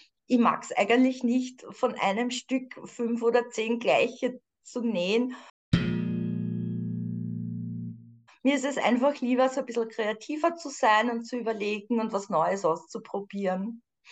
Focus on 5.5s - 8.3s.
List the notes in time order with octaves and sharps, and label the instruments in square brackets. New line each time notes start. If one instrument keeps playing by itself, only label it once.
[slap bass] A#2 F3 G#3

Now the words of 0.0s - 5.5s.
Ich mag es eigentlich nicht, von einem Stück fünf oder zehn gleiche zu nähen.